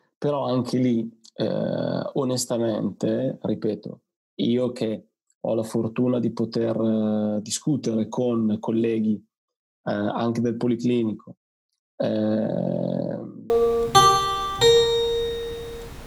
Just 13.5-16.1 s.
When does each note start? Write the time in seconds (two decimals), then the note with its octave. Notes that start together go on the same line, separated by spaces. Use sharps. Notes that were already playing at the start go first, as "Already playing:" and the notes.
Already playing: A#3
13.95 G4
14.62 A#4